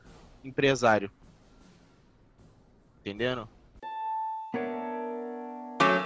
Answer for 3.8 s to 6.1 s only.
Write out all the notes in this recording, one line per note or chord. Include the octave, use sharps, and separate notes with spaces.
A5
B3 D4 A#4 C#5 E5 A5
F#3 A3 C#4 D6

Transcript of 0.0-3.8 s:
empresário. Entendendo?